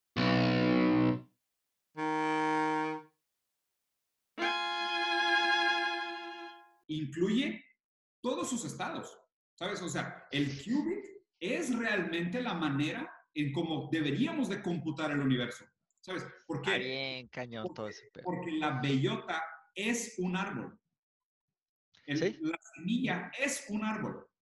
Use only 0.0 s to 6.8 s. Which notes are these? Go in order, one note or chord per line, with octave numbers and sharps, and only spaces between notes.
B1 B2 F#3 C4
D#3
F4 G#5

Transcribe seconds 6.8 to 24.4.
incluye todos sus estados, ¿sabes? O sea, el qubit es realmente la manera en cómo deberíamos de computar el universo. ¿Sabes? ¿Por qué? bien, cañón porque, todo ese Porque la bellota es un árbol. La semilla es un árbol.